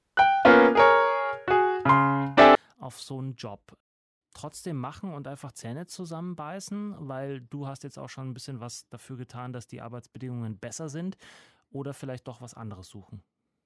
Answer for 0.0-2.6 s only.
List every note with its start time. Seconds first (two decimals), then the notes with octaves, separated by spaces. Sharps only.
0.17 G5 F#6
0.45 A#3 B3 C#4 F4
0.75 G#4 A#4 C#5
1.48 F#4 G#4
1.85 C#3 C6
2.37 C4 D4 G4 A4 E5 G#5